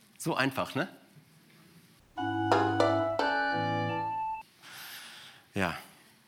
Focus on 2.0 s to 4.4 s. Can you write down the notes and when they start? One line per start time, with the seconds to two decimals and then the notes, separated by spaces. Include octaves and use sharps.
2.18 G#2 C#4 E4 F#5
2.52 G3 F4 G#4
2.80 D5 E5
3.19 C#4 A4 D5 F#6 G6
3.53 A2 E3 B3
3.89 A5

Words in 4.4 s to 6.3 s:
Ja,